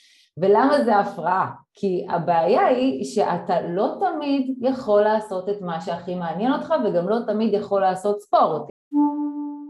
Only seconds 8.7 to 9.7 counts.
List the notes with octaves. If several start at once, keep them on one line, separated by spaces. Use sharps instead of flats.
D4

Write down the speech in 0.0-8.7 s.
ולמה זה הפרעה? כי הבעיה היא שאתה לא תמיד יכול לעשות את מה שהכי מעניין אותך וגם לא תמיד יכול לעשות ספורט.